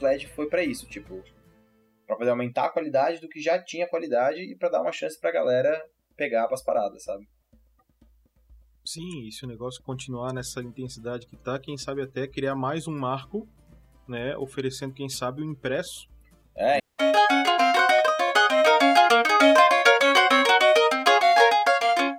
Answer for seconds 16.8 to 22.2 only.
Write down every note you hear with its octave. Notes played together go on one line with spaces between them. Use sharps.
C#4 D#5
G#4 D#5 G#5
C#4 F#5
F4 G#4
C4 F5
F#4 C5 F#5
F#4 D#5
C5
D#5
F4 C#5
G#4 D#5 F#5
C4 D#5
D#4 A#4 F5
C#4 F5
F4 G#4
A#3
D#4 G#4
C#4 D#5
F4 C5
F4 C#5
A#4 C#5 F5
C#4 C#5
F#4 C5 F#5
C4 C#5
F#4 A#4
F#4 D#5
A#4 D#5
C4
F4 G#4 C#5
F#4 F5
A#4 C#5 G#5
G#4
C#5 F5
A#3 F5
C#4 F4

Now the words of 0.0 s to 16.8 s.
Pledge foi para isso, tipo, para poder aumentar a qualidade do que já tinha qualidade e para dar uma chance pra galera pegar as paradas, sabe? Sim, e se o negócio continuar nessa intensidade que tá, quem sabe até criar mais um marco, né? Oferecendo, quem sabe, o impresso. É,